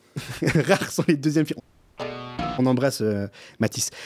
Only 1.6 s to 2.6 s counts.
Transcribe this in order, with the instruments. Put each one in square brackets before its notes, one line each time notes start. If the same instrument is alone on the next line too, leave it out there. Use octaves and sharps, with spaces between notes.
[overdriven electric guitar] B2 [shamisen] G#3 A3 D5
[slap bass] A#1 [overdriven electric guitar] D3 D#3 [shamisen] B3 E4 [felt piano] F5 E6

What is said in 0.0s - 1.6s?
Rares sont les deuxièmes films.